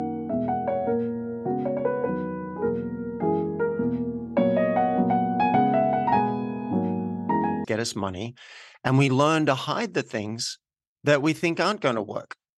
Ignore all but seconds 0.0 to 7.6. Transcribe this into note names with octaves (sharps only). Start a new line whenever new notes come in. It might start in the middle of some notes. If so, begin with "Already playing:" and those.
Already playing: F#2 D#3 A#3 F#5
E2 B2 G#3 E5
F#5
C#5
A#2 A#3 A#4
C#3 G#3 B3 F#4
C#5
C#5
B4
E2 D#3 F#3 B4
G#4
E2 B2 F#3 A#3 A#4
F#2 E3 G#3 G#4
A#4
E2 B2 A#3
A#2 F#3 B3 C#5
D#5
F#5
A#2 F#3 B3
F#5
G#5
C#3 G#3 B3 F#5
E5
F#5
A#5
B2 G#3 B3 G#5
G#2 F#3 A#3
F#2 E3 G#3 B3 A#5
G#5